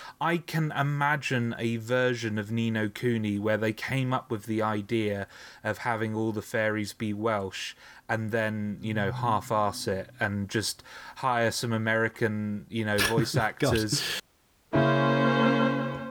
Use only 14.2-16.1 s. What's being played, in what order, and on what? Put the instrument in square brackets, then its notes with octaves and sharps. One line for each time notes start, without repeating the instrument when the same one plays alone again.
[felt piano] C#3 E4 [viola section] A#3 C#4 C5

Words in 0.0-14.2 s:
I can imagine a version of Ni no Kuni where they came up with the idea of having all the fairies be Welsh and then you know half-ass it and just hire some American you know voice actors